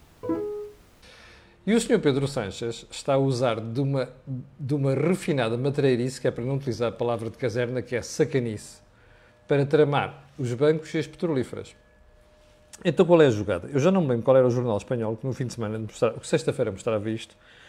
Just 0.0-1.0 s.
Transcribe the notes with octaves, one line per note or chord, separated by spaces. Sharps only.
B4
E4
G#4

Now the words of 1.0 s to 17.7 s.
E o Sr. Pedro Sanches está a usar de uma, de uma refinada matreirice, que é para não utilizar a palavra de caserna, que é sacanice, para tramar os bancos e as petrolíferas. Então qual é a jogada? Eu já não me lembro qual era o jornal espanhol que no fim de semana, sexta-feira mostrava isto,